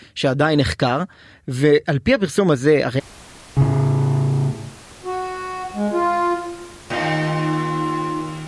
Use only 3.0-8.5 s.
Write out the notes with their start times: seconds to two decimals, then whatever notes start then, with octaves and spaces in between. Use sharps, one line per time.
3.57 A2 C#3
5.05 F#4
5.74 G#3
5.93 F4
6.90 D#2 D#3 D#4 F4 F5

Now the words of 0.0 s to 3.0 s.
שעדיין נחקר, ועל פי הפרסום הזה, הרי